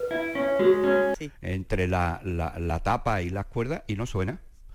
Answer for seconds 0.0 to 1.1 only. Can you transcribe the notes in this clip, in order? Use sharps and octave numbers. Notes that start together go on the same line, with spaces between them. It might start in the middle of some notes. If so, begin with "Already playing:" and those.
Already playing: B4
E4
C#4
G#3 F#4
C#4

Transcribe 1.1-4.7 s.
entre la, la, tapa y las cuerdas, y no suena.